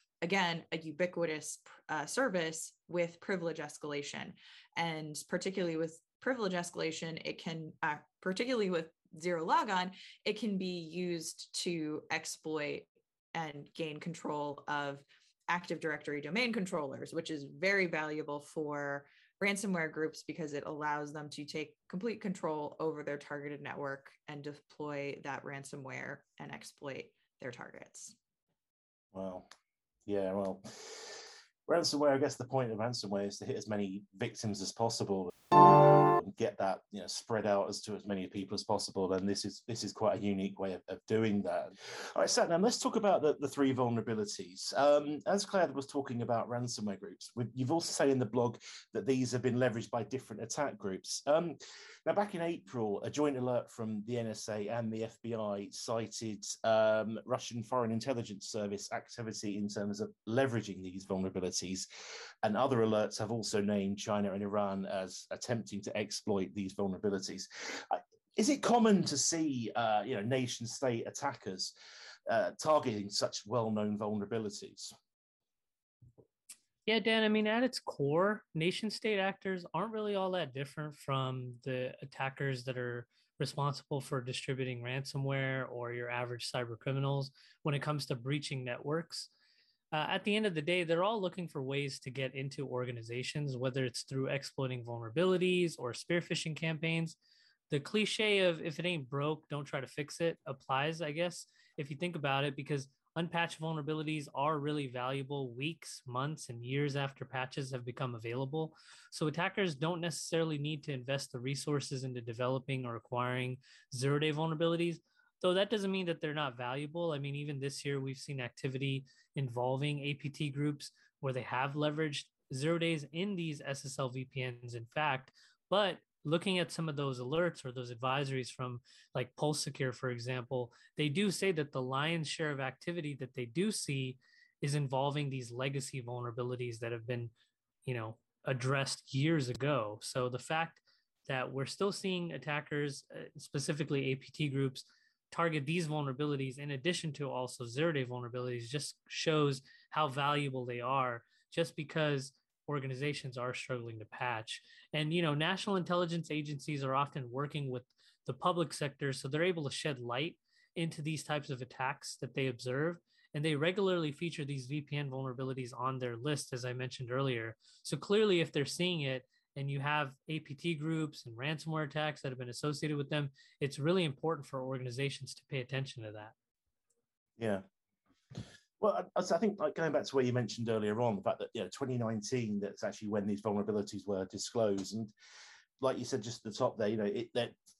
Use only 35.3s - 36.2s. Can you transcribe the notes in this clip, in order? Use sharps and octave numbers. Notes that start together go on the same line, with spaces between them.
D3 G3 F4 A5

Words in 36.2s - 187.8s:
and get that you know spread out as to as many people as possible. And this is this is quite a unique way of, of doing that. All right Satnam, let's talk about the, the three vulnerabilities. Um, as claire was talking about ransomware groups. You've also said in the blog that these have been leveraged by different attack groups. Um, now back in april a joint alert from the nsa and the fbi cited um, russian foreign intelligence service activity in terms of leveraging these vulnerabilities and other alerts have also named China and Iran as attempting to exploit these vulnerabilities. Is it common to see, uh, you know, nation state attackers uh, targeting such well-known vulnerabilities? Yeah, Dan, I mean, at its core, nation state actors aren't really all that different from the attackers that are responsible for distributing ransomware or your average cyber criminals when it comes to breaching networks uh, at the end of the day, they're all looking for ways to get into organizations, whether it's through exploiting vulnerabilities or spear phishing campaigns. The cliche of if it ain't broke, don't try to fix it applies, I guess, if you think about it, because unpatched vulnerabilities are really valuable weeks, months, and years after patches have become available. So attackers don't necessarily need to invest the resources into developing or acquiring zero day vulnerabilities. Though that doesn't mean that they're not valuable. I mean, even this year, we've seen activity involving APT groups where they have leveraged zero days in these SSL VPNs, in fact. But looking at some of those alerts or those advisories from like Pulse Secure, for example, they do say that the lion's share of activity that they do see is involving these legacy vulnerabilities that have been, you know, addressed years ago. So the fact that we're still seeing attackers, uh, specifically APT groups, target these vulnerabilities in addition to also zero day vulnerabilities just shows how valuable they are just because organizations are struggling to patch. And, you know, national intelligence agencies are often working with the public sector, so they're able to shed light into these types of attacks that they observe. And they regularly feature these VPN vulnerabilities on their list, as I mentioned earlier. So clearly, if they're seeing it and you have APT groups and ransomware attacks that have been associated with them, it's really important for organizations to pay attention to that. Yeah. Well, I, think like going back to where you mentioned earlier on, the fact that you know 2019, that's actually when these vulnerabilities were disclosed, and like you said just at the top there, you know, it, they're,